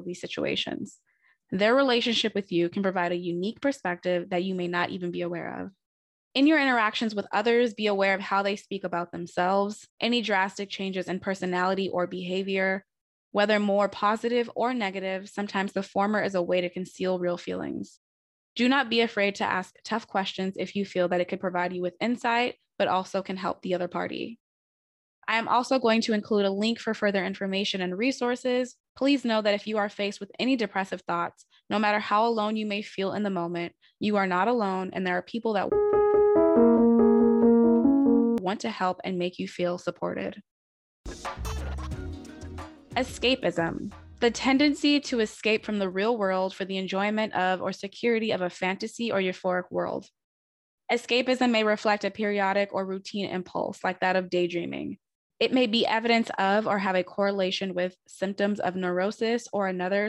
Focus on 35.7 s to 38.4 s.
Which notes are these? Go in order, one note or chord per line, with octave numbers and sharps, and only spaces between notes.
G#4
G#4
G#4
E4
A#3
A#3
G#4
A#3
A#3
E4
C#4
A#3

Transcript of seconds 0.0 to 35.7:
these situations. Their relationship with you can provide a unique perspective that you may not even be aware of. In your interactions with others, be aware of how they speak about themselves, any drastic changes in personality or behavior, whether more positive or negative, sometimes the former is a way to conceal real feelings. Do not be afraid to ask tough questions if you feel that it could provide you with insight, but also can help the other party. I am also going to include a link for further information and resources. Please know that if you are faced with any depressive thoughts, no matter how alone you may feel in the moment, you are not alone, and there are people that